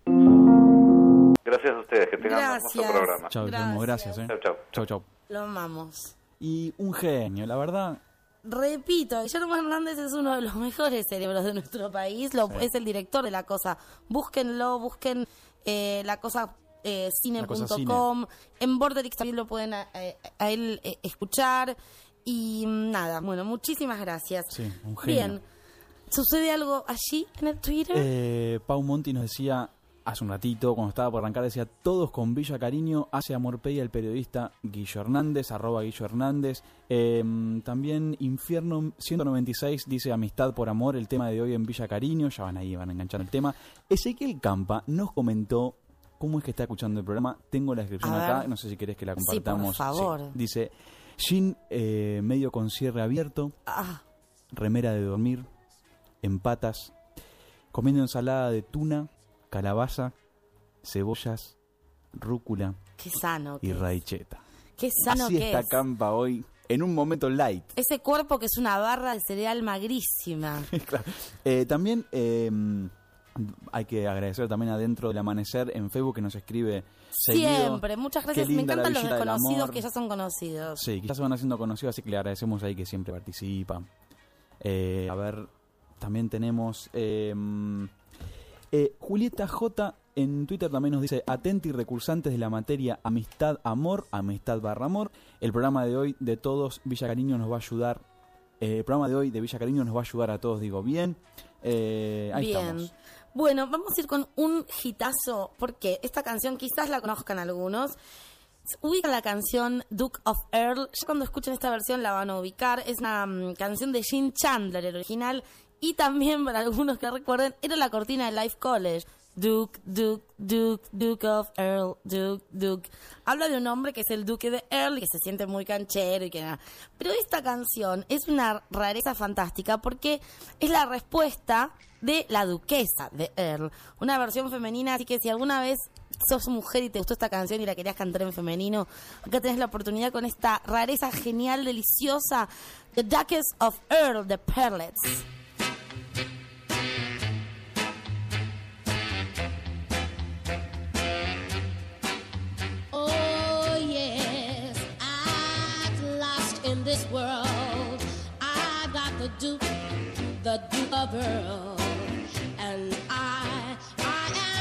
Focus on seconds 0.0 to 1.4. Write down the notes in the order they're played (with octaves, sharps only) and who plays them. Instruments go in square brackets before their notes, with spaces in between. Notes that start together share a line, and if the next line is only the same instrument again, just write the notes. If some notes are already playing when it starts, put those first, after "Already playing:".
[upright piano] F3 [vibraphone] C4
[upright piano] D2
A#3
A#3
F3
C3